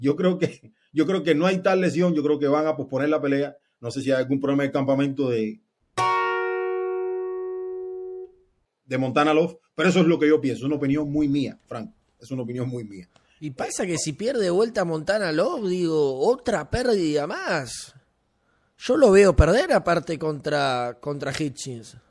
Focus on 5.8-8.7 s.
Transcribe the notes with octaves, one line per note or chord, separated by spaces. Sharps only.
F#4 A#4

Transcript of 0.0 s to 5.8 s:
Yo creo que Yo creo que no hay tal lesión, yo creo que van a posponer la pelea. No sé si hay algún problema de campamento de,